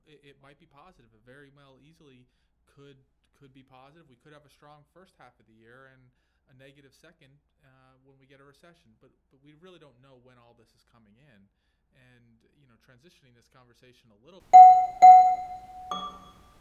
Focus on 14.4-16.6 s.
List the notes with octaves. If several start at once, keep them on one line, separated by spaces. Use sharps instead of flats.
F#5
F#5
D6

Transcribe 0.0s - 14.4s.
It, it might be positive. It very well easily could could be positive. We could have a strong first half of the year and a negative second uh, when we get a recession. But but we really don't know when all this is coming in. And you know, transitioning this conversation a little